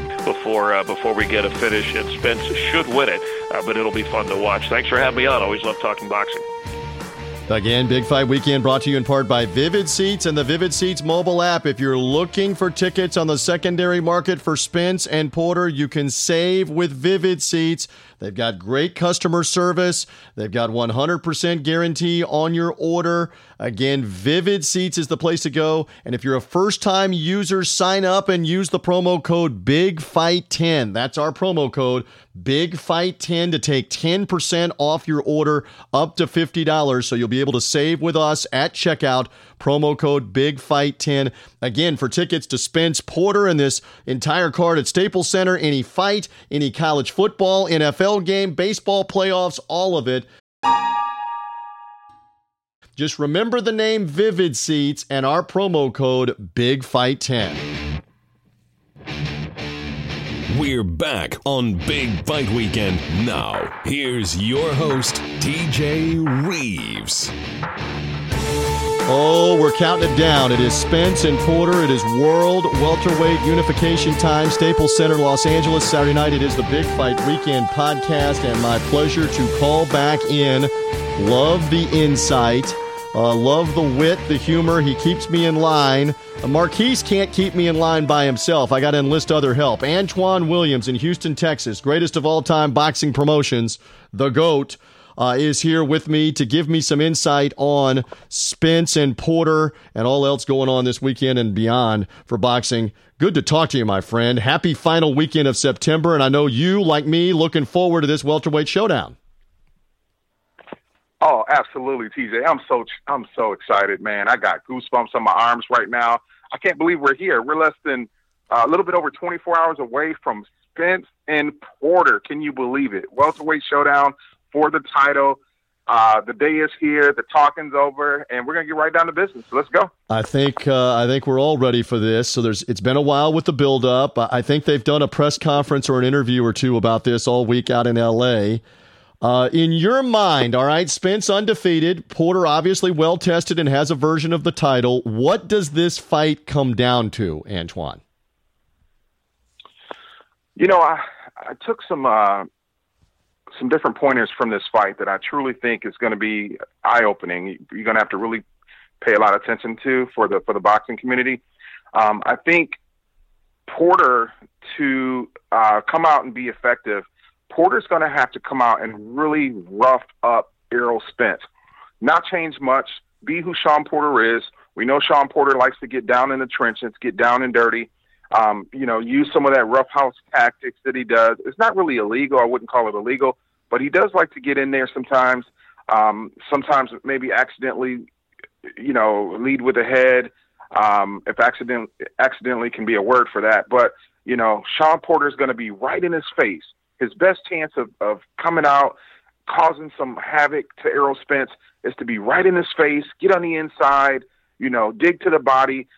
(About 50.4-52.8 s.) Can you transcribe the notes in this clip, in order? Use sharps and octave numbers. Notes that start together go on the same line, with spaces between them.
G#5 A#5 D6